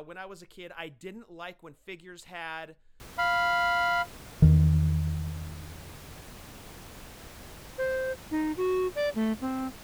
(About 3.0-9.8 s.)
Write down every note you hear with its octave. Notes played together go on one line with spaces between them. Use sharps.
F5 B5
E2 D#3
C5
D#4
F#4
D5
A3
C4